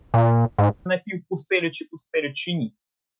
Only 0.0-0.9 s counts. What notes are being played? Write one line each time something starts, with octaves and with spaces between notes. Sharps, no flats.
A#2
G#2